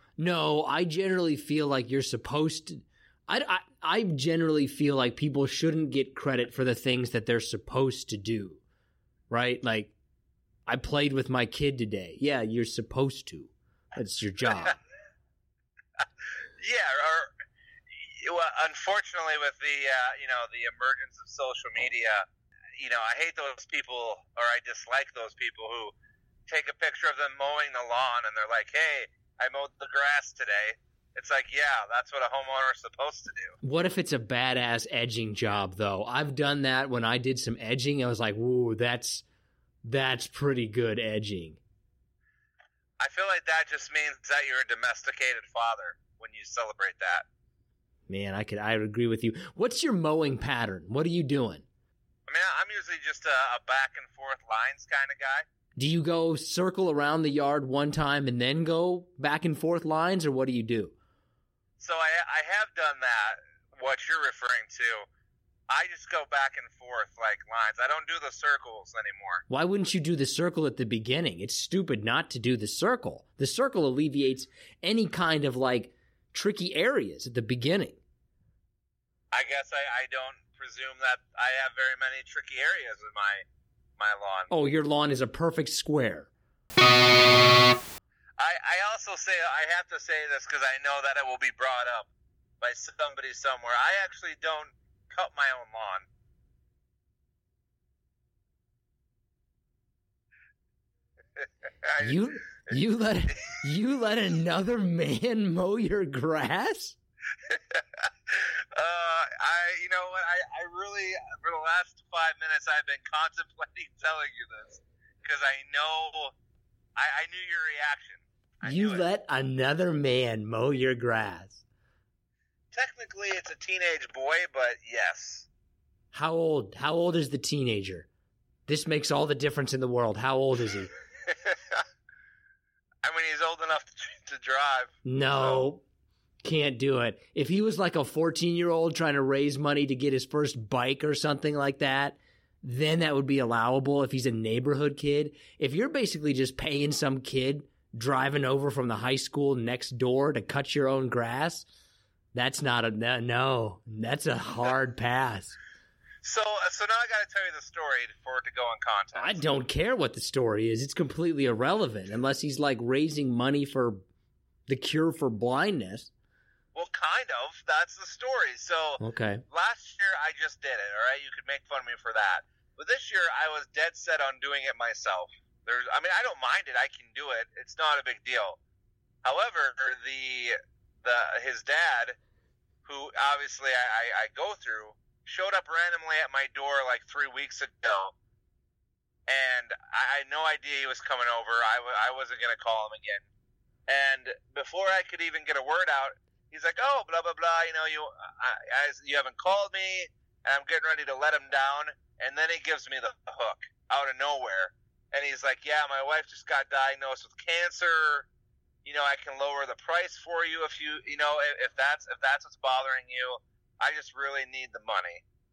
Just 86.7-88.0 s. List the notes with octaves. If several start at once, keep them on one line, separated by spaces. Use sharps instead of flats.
F#4 D#5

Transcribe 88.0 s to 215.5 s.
I, I also say I have to say this because I know that it will be brought up by somebody somewhere. I actually don't cut my own lawn. You you let you let another man mow your grass? Uh, I, you know what? I, I really, for the last five minutes, I've been contemplating telling you this because I know, I, I knew your reaction. I You knew it. let another man mow your grass. Technically, it's a teenage boy, but yes. How old? How old is the teenager? This makes all the difference in the world. How old is he? I mean, he's old enough to, to drive. No, can't do it. If he was like a 14 year old trying to raise money to get his first bike or something like that, then that would be allowable if he's a neighborhood kid. If you're basically just paying some kid driving over from the high school next door to cut your own grass, that's not a no that's a hard pass. So, uh, so now I got to tell you the story for it to go in context. I don't care what the story is. It's completely irrelevant unless he's like raising money for the cure for blindness. Well, kind of. That's the story. So, Okay. last year I just did it. All right, you could make fun of me for that, but this year I was dead set on doing it myself. There's, I mean, I don't mind it. I can do it. It's not a big deal. However, the the his dad, who obviously I, I, I go through, showed up randomly at my door like three weeks ago, and I had no idea he was coming over. I, w- I wasn't gonna call him again. And before I could even get a word out, he's like, "Oh, blah blah blah. You know, you I, I, you haven't called me, and I'm getting ready to let him down." And then he gives me the hook out of nowhere, and he's like, "Yeah, my wife just got diagnosed with cancer. You know, I can lower the price for you if you, you know, if, if that's if that's what's bothering you. I just really need the money.